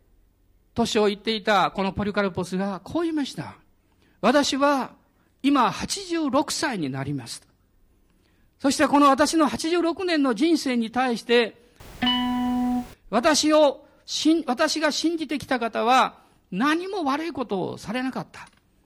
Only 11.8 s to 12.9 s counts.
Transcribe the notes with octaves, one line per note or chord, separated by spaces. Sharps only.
B3 B5